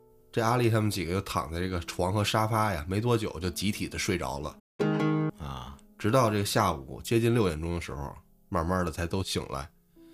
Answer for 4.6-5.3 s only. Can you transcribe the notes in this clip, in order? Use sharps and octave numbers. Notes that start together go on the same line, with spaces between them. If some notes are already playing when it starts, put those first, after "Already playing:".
D#3 G#3
D#3